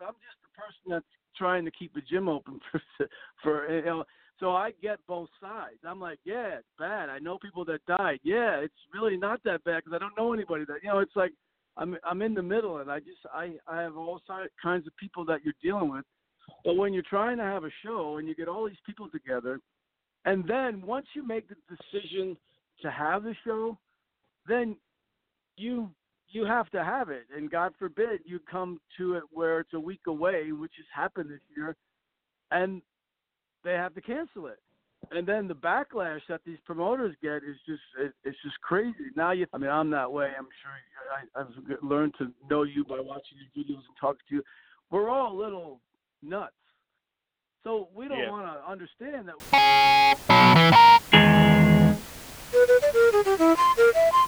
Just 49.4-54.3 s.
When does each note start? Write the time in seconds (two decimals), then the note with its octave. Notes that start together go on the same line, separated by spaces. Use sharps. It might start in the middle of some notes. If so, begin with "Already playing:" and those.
49.53 C#4 G#4
50.30 B2 F#3
50.56 E3
50.72 A2 A#4
51.13 E2 D#3 G#3 G#4
52.54 B4
52.68 B4
52.82 D5
52.94 A#4
53.12 G#4
53.25 G4
53.39 E4
53.57 C6
53.77 A#4
53.94 E5
54.12 C6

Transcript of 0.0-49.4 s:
I'm just the person that's trying to keep a gym open for for you know. So I get both sides. I'm like, yeah, it's bad. I know people that died. Yeah, it's really not that bad because I don't know anybody that you know. It's like I'm I'm in the middle, and I just I I have all kinds of people that you're dealing with. But when you're trying to have a show and you get all these people together, and then once you make the decision to have the show, then you you have to have it, and God forbid you come to it where it's a week away, which has happened this year, and they have to cancel it. And then the backlash that these promoters get is just it, it's just crazy. Now you, I mean, I'm that way. I'm sure I, I've learned to know you by watching your videos and talking to you. We're all little nuts. So we don't yeah. want to understand that.